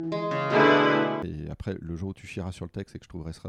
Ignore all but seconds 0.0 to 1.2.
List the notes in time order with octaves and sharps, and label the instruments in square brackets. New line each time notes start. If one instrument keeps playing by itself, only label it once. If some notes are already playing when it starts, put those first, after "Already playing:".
Already playing: [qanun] E3
G#3
C#3
[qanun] B2 [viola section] D3 A3 E4 G#4 B4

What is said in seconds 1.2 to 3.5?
Et après, le jour où tu chieras sur le texte et que je trouverai ça